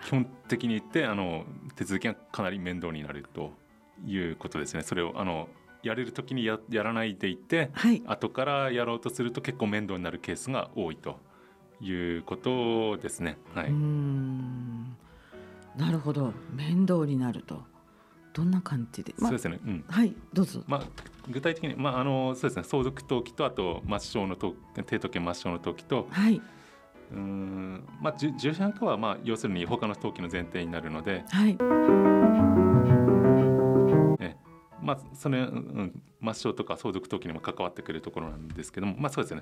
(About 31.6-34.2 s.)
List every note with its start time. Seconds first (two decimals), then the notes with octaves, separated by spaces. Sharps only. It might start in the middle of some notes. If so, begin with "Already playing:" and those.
Already playing: B3
31.70 D#4
31.88 G3
32.05 D#4
32.22 A3
32.39 F#2
32.56 F#3
32.73 B2
32.90 B2
33.08 G3
33.24 C3
33.41 C3
33.58 C3
33.75 G3
33.92 D#3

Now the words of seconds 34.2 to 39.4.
えまあ、それ、うん、抹消とか相続登記にも関わってくるところなんですけども、まあ、そうですね。